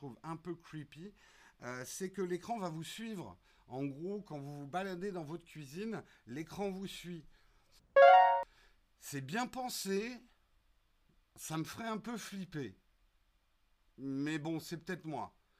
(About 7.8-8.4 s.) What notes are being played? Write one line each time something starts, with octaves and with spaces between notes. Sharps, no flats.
C#5
F5
F#5
A#5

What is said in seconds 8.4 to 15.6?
C'est bien pensé. Ça me ferait un peu flipper. Mais bon, c'est peut-être moi.